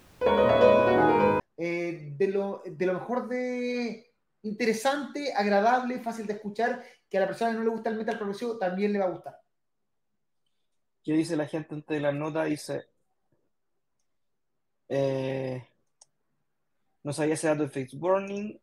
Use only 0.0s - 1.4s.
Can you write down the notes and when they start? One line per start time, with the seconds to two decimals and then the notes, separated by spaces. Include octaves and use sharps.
0.21 B4
0.26 G#3 A#4 C#5
0.37 B4 D#5
0.43 A#2
0.49 C#5 E5
0.61 G#3 B4 D#5
0.79 A#2
0.87 F#4
0.96 D#3 G#4
1.09 G#2 A#4
1.20 B4